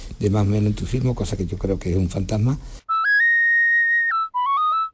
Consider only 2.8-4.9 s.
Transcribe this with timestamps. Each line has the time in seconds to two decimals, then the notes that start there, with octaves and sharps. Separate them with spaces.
2.89 E6
3.05 G#6
3.20 A#6
4.11 E6
4.34 B5
4.46 C#6
4.57 D#6
4.73 E6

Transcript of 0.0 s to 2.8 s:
de más o menos entusiasmo, cosa que yo creo que es un fantasma,